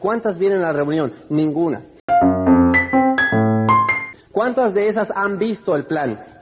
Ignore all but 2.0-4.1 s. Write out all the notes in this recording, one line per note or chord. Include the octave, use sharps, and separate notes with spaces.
F5
F#2
F2
B6
C4
G#6
A2
C6
C7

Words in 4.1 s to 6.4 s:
¿Cuántas de esas han visto el plan?